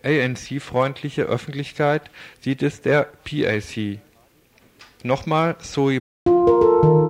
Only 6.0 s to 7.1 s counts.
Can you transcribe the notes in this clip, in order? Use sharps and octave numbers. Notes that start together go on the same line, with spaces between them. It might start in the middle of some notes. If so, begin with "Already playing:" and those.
F4
A#4
A4
D#3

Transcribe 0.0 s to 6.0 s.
ANC-freundliche Öffentlichkeit sieht es der PAC. Nochmal Zoe